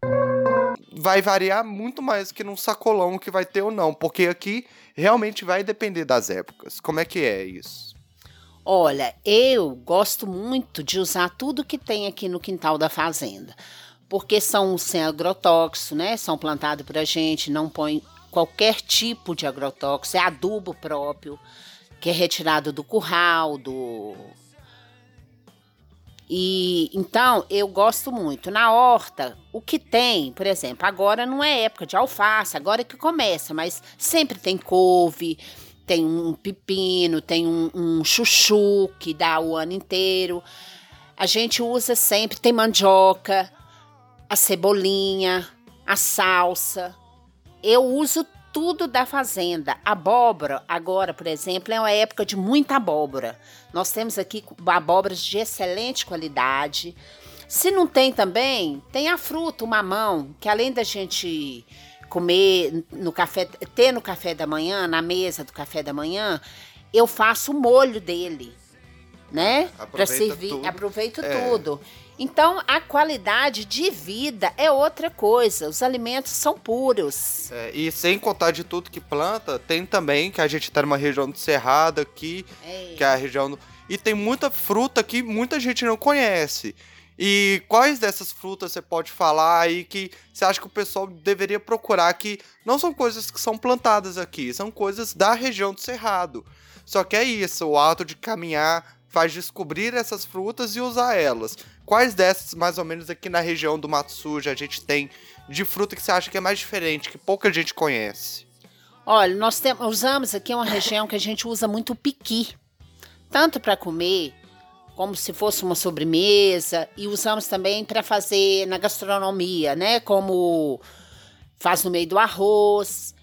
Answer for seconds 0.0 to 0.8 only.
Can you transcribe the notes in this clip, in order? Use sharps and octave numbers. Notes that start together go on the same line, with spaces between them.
B2 C5
C#5
C5
A#3 C5
B4